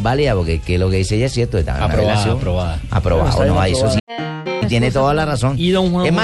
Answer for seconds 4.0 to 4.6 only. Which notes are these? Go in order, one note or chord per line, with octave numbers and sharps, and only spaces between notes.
A#3
D#3
F#3 C4